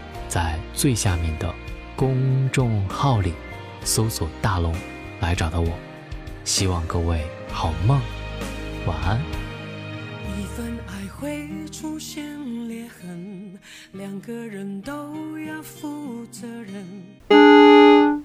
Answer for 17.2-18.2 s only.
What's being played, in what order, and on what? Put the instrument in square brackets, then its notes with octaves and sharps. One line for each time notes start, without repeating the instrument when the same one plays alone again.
[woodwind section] D4 [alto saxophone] G#4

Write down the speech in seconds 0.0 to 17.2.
在最下面的公众号里搜索“大龙”来找到我。希望各位好梦，晚安。出现裂痕，两个人都要负责任。